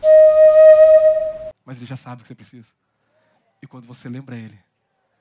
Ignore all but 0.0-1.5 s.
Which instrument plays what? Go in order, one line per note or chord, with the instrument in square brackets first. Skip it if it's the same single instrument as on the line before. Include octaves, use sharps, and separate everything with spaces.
[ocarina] D#5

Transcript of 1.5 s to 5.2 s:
Mas ele já sabe que você precisa. E quando você lembra ele,